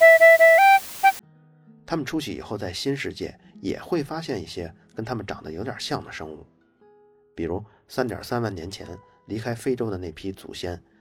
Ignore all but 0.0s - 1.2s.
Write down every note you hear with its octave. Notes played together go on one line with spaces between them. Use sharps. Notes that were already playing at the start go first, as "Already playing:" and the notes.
E5
E5
E5
G5
G5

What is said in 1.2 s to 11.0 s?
他们出去以后，在新世界也会发现一些跟他们长得有点像的生物，比如三点三万年前离开非洲的那批祖先，